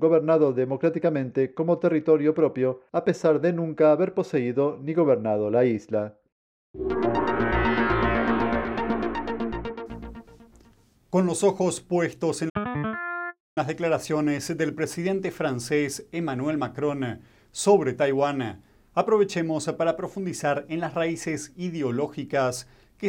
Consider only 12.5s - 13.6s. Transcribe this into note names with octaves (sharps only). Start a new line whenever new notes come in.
G#3
B3
D3
A3
F4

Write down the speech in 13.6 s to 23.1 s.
las declaraciones del presidente francés Emmanuel Macron sobre Taiwán, aprovechemos para profundizar en las raíces ideológicas que